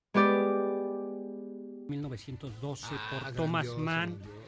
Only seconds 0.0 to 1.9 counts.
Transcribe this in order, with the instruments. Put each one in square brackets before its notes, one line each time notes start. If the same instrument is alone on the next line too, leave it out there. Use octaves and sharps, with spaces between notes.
[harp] G#3 B3 G4 D5